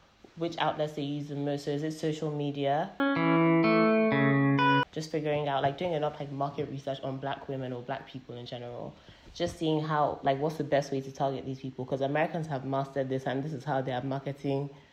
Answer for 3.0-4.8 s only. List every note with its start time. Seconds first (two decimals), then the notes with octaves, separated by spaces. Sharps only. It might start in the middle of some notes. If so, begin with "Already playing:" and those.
Already playing: C#4
3.16 E3
3.64 A3
4.12 C#3
4.59 B4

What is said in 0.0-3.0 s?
which outlets they use the most. So is it social media?